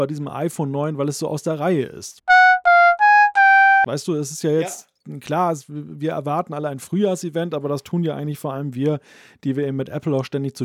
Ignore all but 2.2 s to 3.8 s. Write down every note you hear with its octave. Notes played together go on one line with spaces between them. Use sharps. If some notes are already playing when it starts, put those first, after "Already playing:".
F#5
F5
G#5
G5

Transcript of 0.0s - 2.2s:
bei diesem iPhone 9, weil es so aus der Reihe ist.